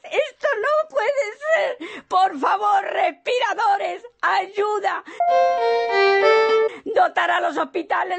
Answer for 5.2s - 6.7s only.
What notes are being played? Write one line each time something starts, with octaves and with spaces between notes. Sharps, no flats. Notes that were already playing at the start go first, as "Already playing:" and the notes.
Already playing: F5
C5
A#4
G4
A4 D5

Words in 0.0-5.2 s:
Esto no puede ser. Por favor, respiradores, ayuda.